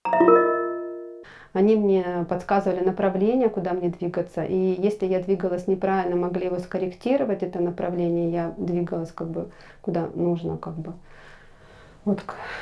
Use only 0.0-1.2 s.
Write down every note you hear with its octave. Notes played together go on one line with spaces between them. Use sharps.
A#5
E5
F4
A#4
D#5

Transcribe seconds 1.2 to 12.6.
Они мне подсказывали направление, куда мне двигаться. И если я двигалась неправильно, могли его скорректировать, это направление, я двигалась как бы куда нужно. Как бы. Вот.